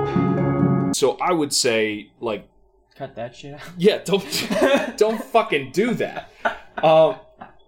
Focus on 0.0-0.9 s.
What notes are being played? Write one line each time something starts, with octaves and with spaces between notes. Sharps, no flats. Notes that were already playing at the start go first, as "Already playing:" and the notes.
Already playing: C#2 G#4
C#3 F#3
C#2 C#5
C#3 F#3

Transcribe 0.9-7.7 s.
so I would say, like, Cut that shit out. yeah, don't don't fucking do that. Um,